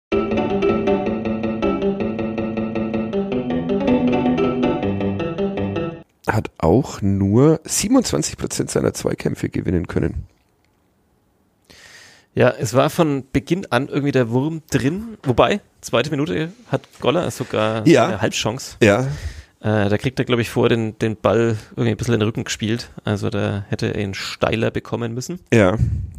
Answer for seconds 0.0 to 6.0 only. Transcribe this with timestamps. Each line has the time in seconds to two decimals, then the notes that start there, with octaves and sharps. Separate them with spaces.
0.12 A2 E4 G4
0.31 A2
0.37 D4 F#4
0.50 G3
0.62 E4 G4
0.69 A2
0.87 G3 D4 F#4
1.06 A2
1.25 A2
1.44 A2
1.63 G3 C#4 E4
1.82 G3
2.00 A2
2.19 A2
2.38 A2
2.57 A2
2.76 A2
2.94 A2
3.13 G3
3.32 B2
3.50 E2
3.69 G3
3.81 C#4
3.88 E2 B3 D4
4.08 B2
4.13 D4 F#4
4.26 E2
4.38 E4 G4
4.44 B2
4.63 E3 D4 F#4
4.83 G2
5.01 G2
5.20 E3
5.38 G3
5.57 G2
5.76 E3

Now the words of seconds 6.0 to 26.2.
hat auch nur 27 Prozent seiner Zweikämpfe gewinnen können. Ja, es war von Beginn an irgendwie der Wurm drin. Wobei, zweite Minute hat Goller sogar ja. eine Halbchance. Ja. Äh, da kriegt er, glaube ich, vor den, den Ball irgendwie ein bisschen in den Rücken gespielt. Also da hätte er ihn steiler bekommen müssen. Ja.